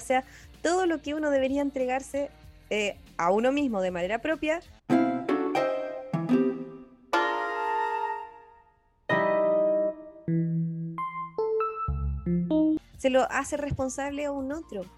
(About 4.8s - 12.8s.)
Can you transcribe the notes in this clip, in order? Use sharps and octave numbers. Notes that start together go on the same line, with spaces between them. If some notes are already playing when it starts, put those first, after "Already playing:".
B2 C4 E4 F5
C#4 D4 F#4 A4
C5 D#5 E5 G5
E3
B3 C4 G4
D4 F4 G#4 A#4 A#5
A5
G3 D#4 E4 D#5
E3
C6
A4
E6
C#2
F3
D#4